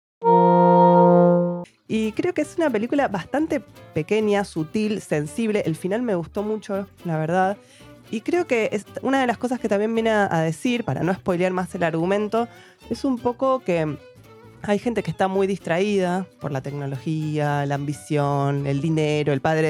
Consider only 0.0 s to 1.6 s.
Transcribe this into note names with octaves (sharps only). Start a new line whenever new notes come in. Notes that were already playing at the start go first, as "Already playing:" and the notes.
F3 A#4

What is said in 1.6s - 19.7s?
Y creo que es una película bastante pequeña, sutil, sensible. El final me gustó mucho, la verdad. Y creo que es una de las cosas que también viene a a decir, para no spoilear más el argumento, es un poco que hay gente que está muy distraída por la tecnología, la ambición, el dinero, el padre